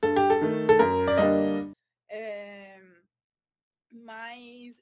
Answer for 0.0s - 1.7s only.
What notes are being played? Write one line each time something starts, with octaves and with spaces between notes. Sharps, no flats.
G2 A4
G4
A4
D#3 A3
A4
F#2 A#4
D5
D3 G3 A#3 D4 D#5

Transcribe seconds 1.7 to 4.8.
é... Mas